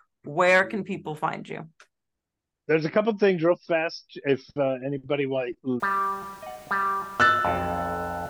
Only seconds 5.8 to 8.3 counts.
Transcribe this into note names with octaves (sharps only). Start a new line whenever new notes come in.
G3
D#5 F#5
G3
D#5 E6 F#6 A6
B1 F2